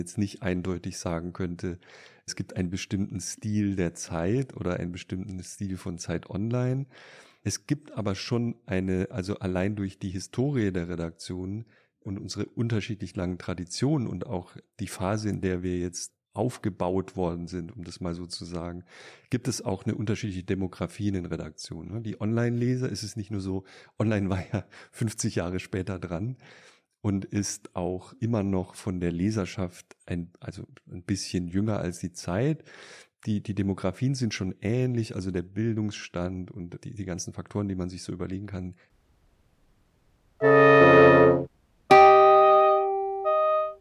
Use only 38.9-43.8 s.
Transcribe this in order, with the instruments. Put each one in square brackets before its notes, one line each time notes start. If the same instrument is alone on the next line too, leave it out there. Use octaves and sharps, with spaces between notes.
[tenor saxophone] C#3 [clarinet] A4 [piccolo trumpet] D#5
[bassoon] F2
[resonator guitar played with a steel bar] G4 [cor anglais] D#5
[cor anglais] D#5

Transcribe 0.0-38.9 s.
jetzt nicht eindeutig sagen könnte, es gibt einen bestimmten Stil der Zeit oder einen bestimmten Stil von Zeit Online. Es gibt aber schon eine, also allein durch die Historie der Redaktion und unsere unterschiedlich langen Traditionen und auch die Phase, in der wir jetzt aufgebaut worden sind, um das mal so zu sagen, gibt es auch eine unterschiedliche Demografie in den Redaktionen. Ne? Die Online-Leser ist es nicht nur so, Online war ja 50 Jahre später dran und ist auch immer noch von der Leserschaft ein, also ein bisschen jünger als die Zeit. Die, die Demografien sind schon ähnlich, also der Bildungsstand und die, die ganzen Faktoren, die man sich so überlegen kann,